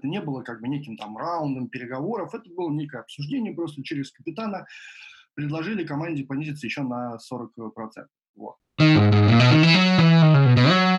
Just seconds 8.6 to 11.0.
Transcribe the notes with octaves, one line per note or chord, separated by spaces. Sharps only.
D#3
G#2
G#2
A#2
B2
D#3
E3
F#3
E3
D#3
C#3
B2
B2
F#3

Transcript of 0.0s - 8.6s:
это не было как бы неким там раундом переговоров, это было некое обсуждение просто через капитана, предложили команде понизиться еще на 40%. Вот.